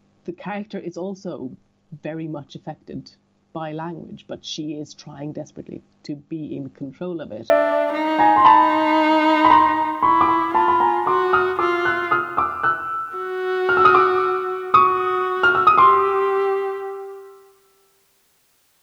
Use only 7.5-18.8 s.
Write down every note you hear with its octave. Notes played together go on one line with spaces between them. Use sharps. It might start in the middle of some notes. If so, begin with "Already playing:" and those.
Already playing: D4 D5 E5
D#4
G#5 A#5
C6
D#4 A5 B5
B5
A#5 C6
E4 B5 C#6
D6
B5 C#6
F4 A5 B5
B5
G#5 A#5
F#4 C6 D6
D#6 F6
F4 D6 E6
E6 F#6
D#6 F6
D6 E6
E6 F#6
F#4
F6
E6
D#6 F6
D6 E6
F#4 C#6 D#6
F6
E6
D#6
G4 C6 D6